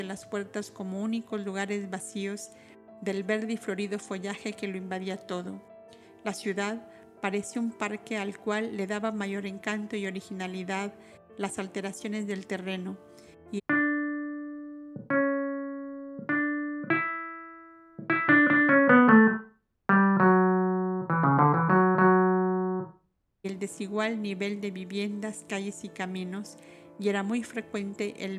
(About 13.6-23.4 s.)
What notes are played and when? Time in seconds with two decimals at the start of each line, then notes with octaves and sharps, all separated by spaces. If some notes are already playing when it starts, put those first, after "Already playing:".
13.69 D4
15.10 C#4
16.29 D4
16.90 E4
18.10 E4
18.29 D4
18.50 D4
18.69 C#4
18.89 B3
19.09 A3
19.89 G3
20.20 F#3
21.10 E3
21.23 C#3
21.39 D3
21.54 E3
21.70 F#3
21.98 F#3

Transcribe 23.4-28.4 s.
el desigual nivel de viviendas, calles y caminos, y era muy frecuente el